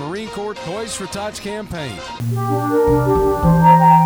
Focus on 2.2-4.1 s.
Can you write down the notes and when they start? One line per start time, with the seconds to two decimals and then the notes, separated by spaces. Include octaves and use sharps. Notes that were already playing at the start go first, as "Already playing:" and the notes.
Already playing: A#2
2.32 G4
2.50 D4
2.69 A#4
2.87 C3 D4
3.06 G4
3.15 D3
3.24 D4
3.42 E3 C5
3.61 A#5
3.79 G5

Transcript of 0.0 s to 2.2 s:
Marine Corps Toys for Tots campaign,